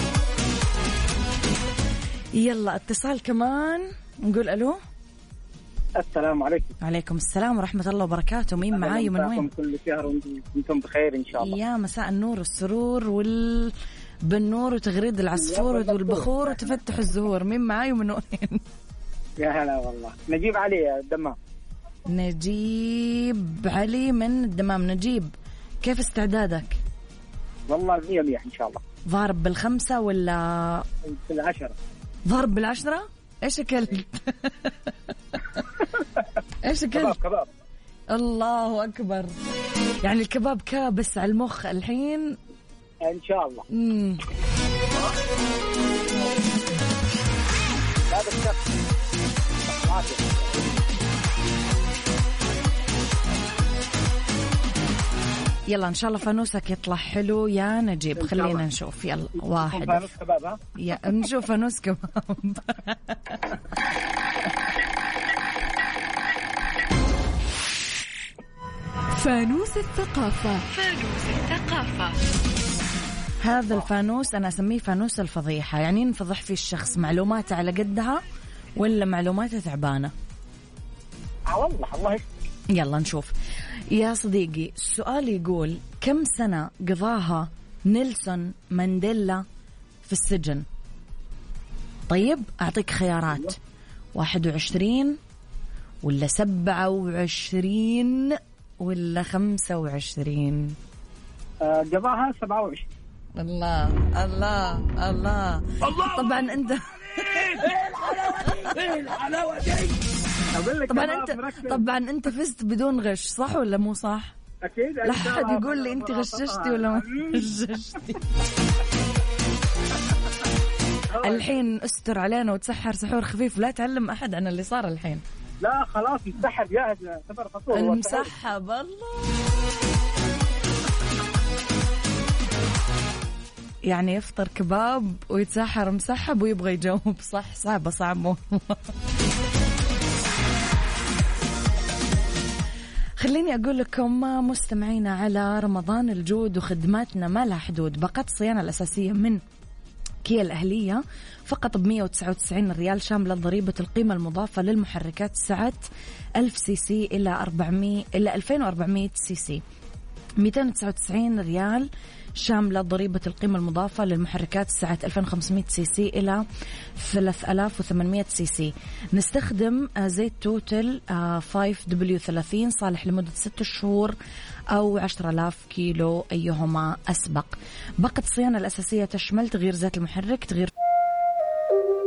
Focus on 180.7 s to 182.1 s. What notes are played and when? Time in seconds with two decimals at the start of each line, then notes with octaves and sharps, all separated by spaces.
180.78 F5
181.35 F5
181.40 D#5
181.70 G4
181.85 G4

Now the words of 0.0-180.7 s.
يلا اتصال كمان. نقول ألو. السلام عليكم. عليكم السلام ورحمة الله وبركاته. مين معاي ومن وين؟ كل شهر وأنتم بخير إن شاء الله. يا مساء النور والسرور والبنور وتغريد العصفور والبخور وتفتح الزهور. مين معاي ومن وين؟ يا هلا والله. نجيب علي الدمام. نجيب علي من الدمام. نجيب. كيف استعدادك؟ والله 100 100 إن شاء الله. ضارب بالخمسة ولا في العشرة. ضرب بالعشرة؟ إيش أكلت؟ إيش كباب أكلت؟ كباب الله أكبر. يعني الكباب كابس على المخ الحين؟ إن شاء الله. مم. هذا الشخص. يلا إن شاء الله فانوسك يطلع حلو. يا نجيب خلينا. نشوف. يلا واحد. فانوس كباب ها؟ يا نشوف فانوس كباب. فانوس الثقافة. هذا الفانوس أنا أسميه فانوس الفضيحة. يعني ينفضح فيه الشخص معلوماته على قدها ولا معلوماته تعبانه آه والله الله يستر يلا نشوف. يا صديقي السؤال يقول كم سنة قضاها نيلسون مانديلا في السجن؟ طيب أعطيك خيارات. واحد وعشرين ولا سبعة وعشرين ولا خمسة وعشرين؟ آه، قضاها 27 الله الله الله. الله طبعا أنت أقول لك طبعا انت مركز. طبعا أنت فزت بدون غش صح ولا مو صح؟ أكيد لا أحد يقول لي أنت غششتي ولا ما غششتي. الحين استر علينا وتسحر سحور خفيف لا تعلم أحد عن اللي صار الحين. لا خلاص مسحب جاهز سفر فطور المسحب الله. يعني يفطر كباب ويتسحر مسحب ويبغى يجاوب. صح صعبة صعبة. خليني أقول لكم مستمعينا على رمضان الجود وخدماتنا ما لها حدود. باقات الصيانة الأساسية من كيا الأهلية فقط ب 199 ريال شاملة ضريبة القيمة المضافة للمحركات سعة 1000 سي سي إلى 400 إلى 2400 سي سي. 299 ريال شاملة ضريبة القيمة المضافة للمحركات سعة 2500 سي سي إلى 3800 سي سي. نستخدم آه، زيت Total 5W30 صالح لمدة 6 شهور أو 10000 كيلو أيهما أسبق. باقة الصيانة الأساسية تشمل تغيير زيت المحرك تغيير